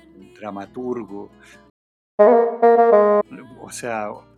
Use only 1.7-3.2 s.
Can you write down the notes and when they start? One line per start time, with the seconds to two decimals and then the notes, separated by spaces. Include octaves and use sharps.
2.19 G#3
2.27 B3
2.33 A#3
2.63 A#3
2.78 A#3
2.92 G#3